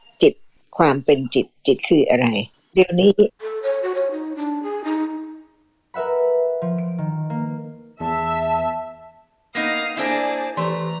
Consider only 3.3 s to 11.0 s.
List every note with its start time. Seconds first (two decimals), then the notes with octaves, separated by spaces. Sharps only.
3.41 A4
3.63 C#5
3.82 F#4
3.95 C#5
4.11 D#4
4.36 D4
4.63 G#4
4.84 D#4
5.94 A#4 B4 E5 F#5 B5
6.62 F3
6.78 D7
6.98 D#3
7.30 A#3
8.00 E2 E5 A5
9.55 A#3 B3 D#4 F5 D#6
9.97 A#3 D4 E4 G#4 C5 D5
10.57 E3 A3 G4 B4 A#5 C6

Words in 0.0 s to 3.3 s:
จิตความเป็นจิตจิตคืออะไรเดี๋ยวนี้